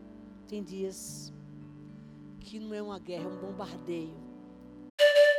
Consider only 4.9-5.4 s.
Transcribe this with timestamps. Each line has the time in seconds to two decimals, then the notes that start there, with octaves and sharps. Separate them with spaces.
4.99 D5
5.15 D5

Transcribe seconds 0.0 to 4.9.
tem dias que não é uma guerra, é um bombardeio.